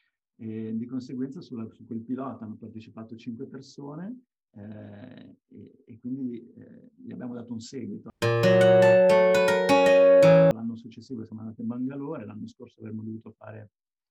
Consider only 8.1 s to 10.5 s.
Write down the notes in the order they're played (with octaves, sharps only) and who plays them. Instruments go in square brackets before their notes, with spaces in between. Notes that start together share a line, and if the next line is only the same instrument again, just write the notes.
[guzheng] A#2
F#3
F#5
A5
A3
B4
A#4
C#4
D#5
E3